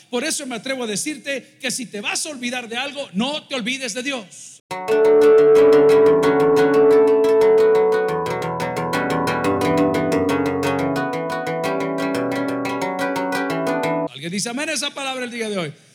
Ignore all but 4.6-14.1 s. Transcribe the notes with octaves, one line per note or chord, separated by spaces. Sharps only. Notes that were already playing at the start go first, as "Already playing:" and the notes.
F#3
A3 D4
F#3
A3 D4
D3
G3 C#4 E4
D3
G3 C#4 E4
E2
D3 F#3 C#4 F#4
E2
D3 F#3 C#4 F#4
A3
E4 A4
A3
E4 A4
F#3
B3 F#4
F#3
B3 F#4
E2
B2 F#3
E2
B2 F#3
E2
B2 G3 C#4 F#4
E2
B2 G3 C#4 F#4
G2
E3 B3
G2
E3 B3
F#2
C#3 F#3 C#4
F#2
C#3 F#3 C#4
E3
B3 F#4
E3
B3 F#4
E3
G3 C#4 G4
E3
G3 C#4 G4
B2
G3 C#4
B2
G3 C#4
F#3
C#4 G4 B4
F#3
C#4 G4 B4
E3
B3 D4
E3